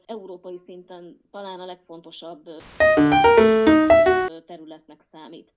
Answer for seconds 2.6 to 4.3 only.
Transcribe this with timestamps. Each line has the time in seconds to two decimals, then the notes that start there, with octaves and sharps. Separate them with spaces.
2.80 D#5
2.97 D3
3.12 G5
3.24 A#4
3.37 A3
3.67 D#4
3.90 E5
4.06 F#4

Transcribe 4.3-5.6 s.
területnek számít.